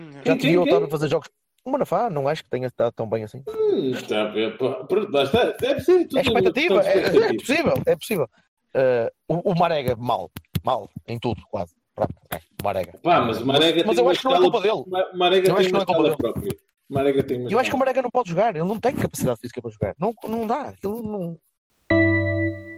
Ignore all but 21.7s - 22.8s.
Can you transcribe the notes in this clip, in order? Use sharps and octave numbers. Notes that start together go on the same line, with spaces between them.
G2 E4 D5 B6